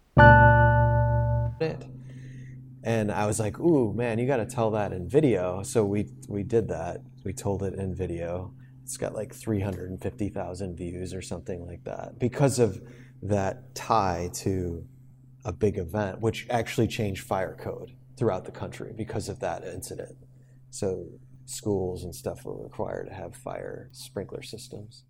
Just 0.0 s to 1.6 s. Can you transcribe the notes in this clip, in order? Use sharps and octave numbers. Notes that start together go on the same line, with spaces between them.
C#2 A#2 D5 A5 F#6